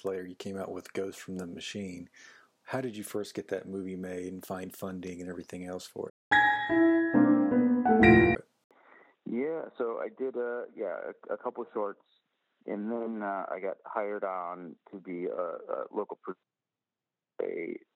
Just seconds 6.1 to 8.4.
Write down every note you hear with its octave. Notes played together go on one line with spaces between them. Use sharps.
G#5 G#6 A#6
E4
A#3 C4 D4
B3
A3 F#5
F1 A2 F4 A#6 D7